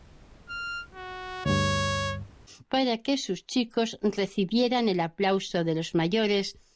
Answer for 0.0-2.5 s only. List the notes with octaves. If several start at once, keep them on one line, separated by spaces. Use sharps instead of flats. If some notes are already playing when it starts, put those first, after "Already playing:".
F6
F#4
D2 G2 C#5